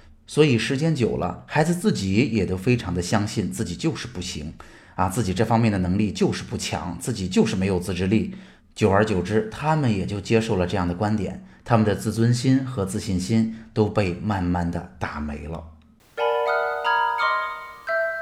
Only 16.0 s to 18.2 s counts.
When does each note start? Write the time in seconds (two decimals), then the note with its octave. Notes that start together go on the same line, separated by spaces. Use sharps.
16.18 A#4 D5 F#5 G#5 A5 B5
16.46 E5 F#5 D#6 F6 F#6
16.85 A#5 B5 D#6 F6 G#6
17.18 D#5 C6 D6 D#6 F6 C#7
17.87 E5 E6 G6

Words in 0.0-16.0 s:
所以时间久了，孩子自己也都非常的相信自己就是不行啊，自己这方面的能力就是不强，自己就是没有自制力。久而久之，他们也就接受了这样的观点，他们的自尊心和自信心都被慢慢的打没了。